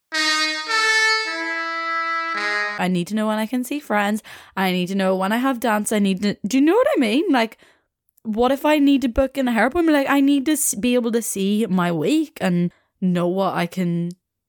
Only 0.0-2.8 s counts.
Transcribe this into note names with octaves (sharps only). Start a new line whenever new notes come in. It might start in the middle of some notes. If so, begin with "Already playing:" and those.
D#4
A4
E4
G#3